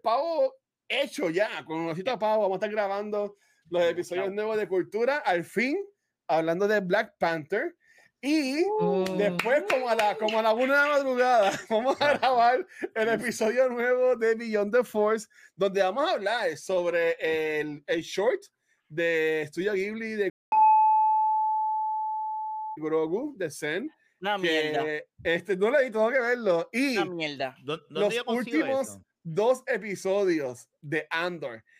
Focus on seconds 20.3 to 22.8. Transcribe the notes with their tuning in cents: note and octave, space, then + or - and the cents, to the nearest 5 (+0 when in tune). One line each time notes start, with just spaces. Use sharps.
A5 -25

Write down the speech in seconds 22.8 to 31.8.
Grogu, de Zen. Una mierda. Que este, no lo he visto, tengo que verlo. Y Una mierda. ¿Dó- ¿Dónde los últimos eso? dos episodios de Andor.